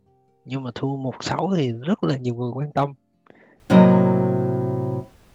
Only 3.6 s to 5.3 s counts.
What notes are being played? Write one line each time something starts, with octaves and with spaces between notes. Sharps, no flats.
A2 C3 F#3 A#3 A#4 D#5